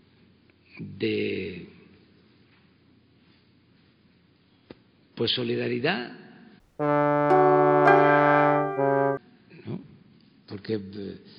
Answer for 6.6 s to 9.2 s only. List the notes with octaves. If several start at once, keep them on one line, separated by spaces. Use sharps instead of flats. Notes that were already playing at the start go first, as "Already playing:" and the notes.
D3
F#4
G4 F5
C#3